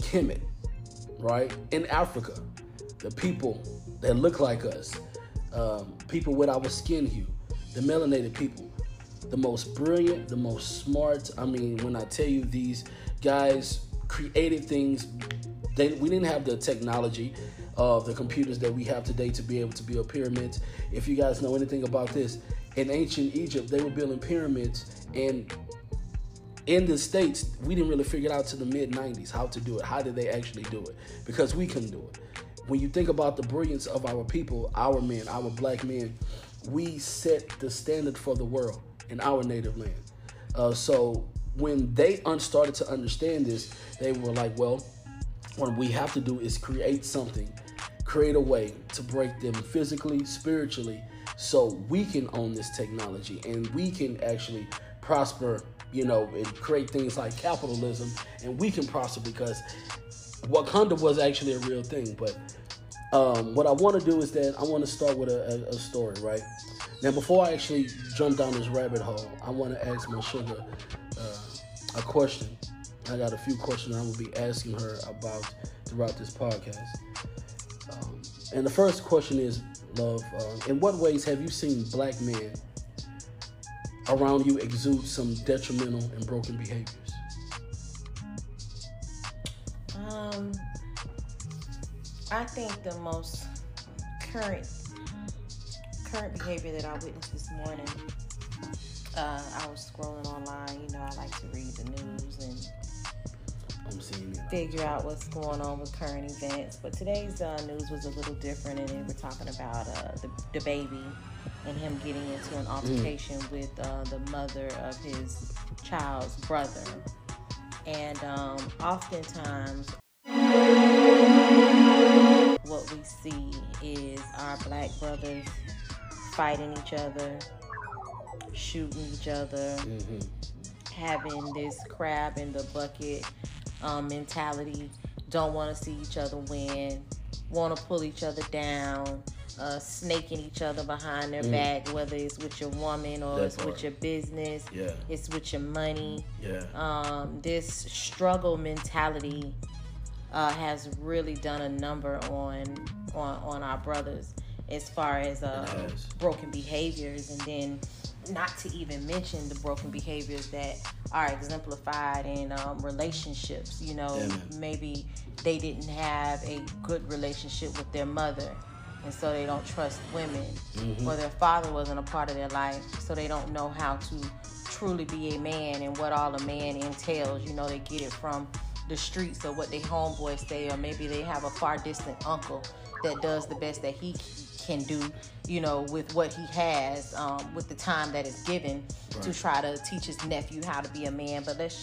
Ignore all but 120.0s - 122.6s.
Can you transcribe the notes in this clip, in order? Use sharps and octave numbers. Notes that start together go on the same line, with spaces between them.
A#3 B3 C#4 B5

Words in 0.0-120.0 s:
Kemet, right, in Africa, the people that look like us, um, people with our skin hue, the melanated people, the most brilliant, the most smart. I mean, when I tell you these guys created things, they, we didn't have the technology of the computers that we have today to be able to build pyramids. If you guys know anything about this, in ancient Egypt, they were building pyramids, and in the states, we didn't really figure it out to the mid 90s how to do it. How did they actually do it? Because we couldn't do it when you think about the brilliance of our people, our men, our black men, we set the standard for the world in our native land. Uh, so when they un- started to understand this, they were like, well, what we have to do is create something, create a way to break them physically, spiritually, so we can own this technology and we can actually prosper, you know, and create things like capitalism and we can prosper because Wakanda was actually a real thing, but um, what I want to do is that I want to start with a, a, a, story, right? Now, before I actually jump down this rabbit hole, I want to ask my sugar uh, a question. I got a few questions I will be asking her about throughout this podcast. Um, and the first question is, love, uh, in what ways have you seen black men around you exude some detrimental and broken behaviors? Um I think the most current current behavior that I witnessed this morning. Uh, I was scrolling online. You know, I like to read the news and I'm seeing it. figure out what's going on with current events. But today's uh, news was a little different, and they were talking about uh, the, DaBaby and him getting into an altercation with uh, the mother of his child's brother. And um, oftentimes,